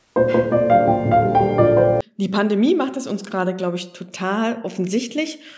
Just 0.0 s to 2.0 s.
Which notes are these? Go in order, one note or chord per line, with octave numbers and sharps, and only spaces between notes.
A#2 C5
A#2 C5
A#2 D5
G3 F5
A#1 G5
A#1
F5
G3
G5
G3
A#1 D5
C5